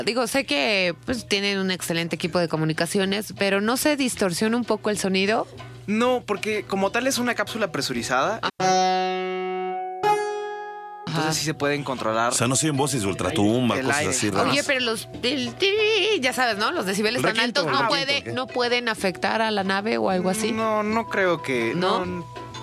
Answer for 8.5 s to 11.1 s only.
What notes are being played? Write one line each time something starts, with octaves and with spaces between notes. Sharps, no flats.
F#3
G#4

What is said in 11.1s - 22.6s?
entonces sí se pueden controlar. O sea, no siguen voces de ultratumba, cosas aire. así raras. Oye, pero los del ya sabes, ¿no? Los decibeles El tan altos no requinto, puede, ¿qué? no pueden afectar a la nave o algo así. No, no creo que. ¿No? No.